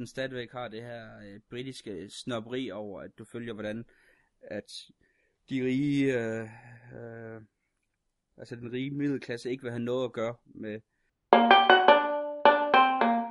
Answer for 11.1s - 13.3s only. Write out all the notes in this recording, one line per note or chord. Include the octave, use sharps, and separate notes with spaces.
A#3
G4
F#4
D4
D4
C4
A#3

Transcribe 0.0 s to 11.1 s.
den stadigvæk har det her øh, britiske snobberi over, at du følger, hvordan at de rige, øh, øh, altså den rige middelklasse, ikke vil have noget at gøre med,